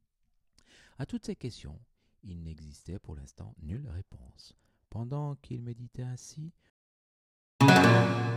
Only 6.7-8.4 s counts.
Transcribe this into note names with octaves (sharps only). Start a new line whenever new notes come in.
C#3
F#3
F#2
A#2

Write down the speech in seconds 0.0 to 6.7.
À toutes ces questions, il n'existait pour l'instant nulle réponse. Pendant qu'il méditait ainsi,